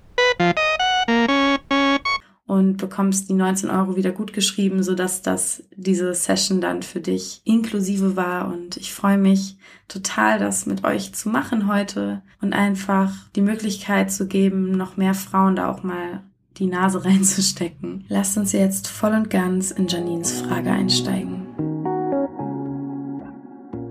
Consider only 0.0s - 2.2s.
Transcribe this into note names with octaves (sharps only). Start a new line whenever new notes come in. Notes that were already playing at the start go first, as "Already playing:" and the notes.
B4
F3
D#5
F#5
A#3
C#4
C#4
C#6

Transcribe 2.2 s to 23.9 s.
und bekommst die 19 Euro wieder gut geschrieben, sodass das diese Session dann für dich inklusive war. Und ich freue mich total, das mit euch zu machen heute und einfach die Möglichkeit zu geben, noch mehr Frauen da auch mal die Nase reinzustecken. Lasst uns jetzt voll und ganz in Janines Frage einsteigen.